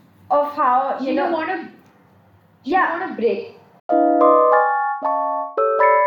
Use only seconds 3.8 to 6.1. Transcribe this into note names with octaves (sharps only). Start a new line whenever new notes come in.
D4 E4 B4 D#5 F5
B4 D5 D#5 C6 D6 D#6
G5 G#5 C#6 F6 A6
C#4 D#5 F5 A5 C#6
G4 A4 C#5 E6
D5 B5 A6 C7 C#7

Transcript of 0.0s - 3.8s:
of how you She know want to. Yeah. want to break